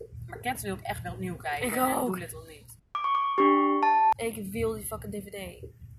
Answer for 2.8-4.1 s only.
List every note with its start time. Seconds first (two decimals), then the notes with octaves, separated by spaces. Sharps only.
2.95 D6
3.04 C#6
3.15 D6
3.38 D4 G4 C#6
3.83 A5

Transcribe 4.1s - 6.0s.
ik wil die fucking DVD.